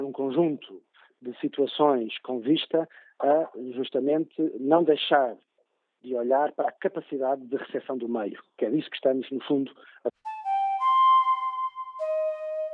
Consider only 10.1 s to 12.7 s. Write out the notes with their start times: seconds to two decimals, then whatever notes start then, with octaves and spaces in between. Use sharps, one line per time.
10.25 A5
10.44 G5
10.79 C6
11.99 D#5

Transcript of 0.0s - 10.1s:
num conjunto de situações com vista a justamente não deixar de olhar para a capacidade de recepção do meio, que é disso que estamos, no fundo, a